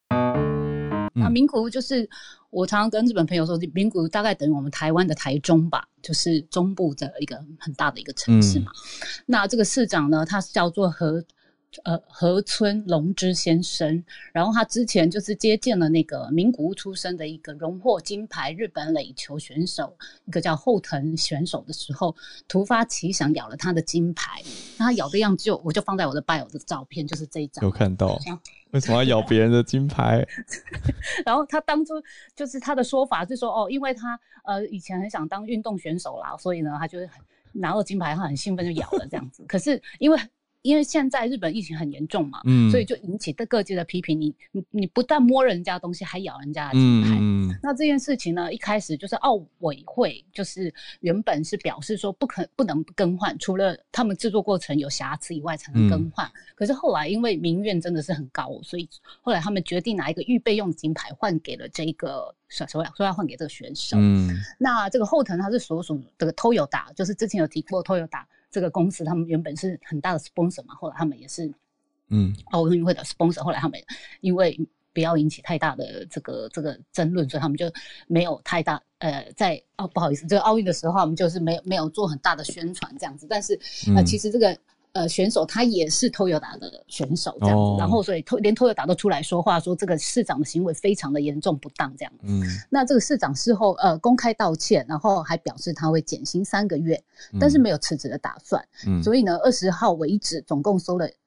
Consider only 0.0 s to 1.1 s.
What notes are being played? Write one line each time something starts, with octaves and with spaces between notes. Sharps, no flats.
B2
D2
G#2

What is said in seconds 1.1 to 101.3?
嗯、那名古屋就是我常常跟日本朋友说，名古屋大概等于我们台湾的台中吧，就是中部的一个很大的一个城市嘛。嗯、那这个市长呢，他是叫做和。呃，河村隆之先生，然后他之前就是接见了那个名古屋出生的一个荣获金牌日本垒球选手，一个叫后藤选手的时候，突发奇想咬了他的金牌。那他咬的样子就，我就放在我的 bio 的照片，就是这一张。有看到？为什么要咬别人的金牌？然后他当初就是他的说法是说，哦，因为他呃以前很想当运动选手啦，所以呢，他就是拿到金牌，他很兴奋就咬了这样子。可是因为因为现在日本疫情很严重嘛，嗯，所以就引起的各界的批评。你你你不但摸人家东西，还咬人家的金牌。嗯，那这件事情呢，一开始就是奥委会就是原本是表示说不可不能更换，除了他们制作过程有瑕疵以外才能更换。嗯，可是后来因为民怨真的是很高，所以后来他们决定拿一个预备用金牌换给了这个说说要说要换给这个选手。嗯，那这个后藤他是所属这个 Toyota，就是之前有提过 Toyota。这个公司他们原本是很大的 sponsor 嘛，后来他们也是，嗯，奥运会的 sponsor。后来他们因为不要引起太大的这个这个争论，所以他们就没有太大呃，在哦不好意思，这个奥运的时候，我们就是没有没有做很大的宣传这样子。但是呃，其实这个。呃，选手他也是 Toyota 的选手这样子，oh. 然后所以偷连 Toyota 都出来说话，说这个市长的行为非常的严重不当这样子。嗯，那这个市长事后呃公开道歉，然后还表示他会减薪三个月，但是没有辞职的打算。嗯，所以呢，二十号为止总共收了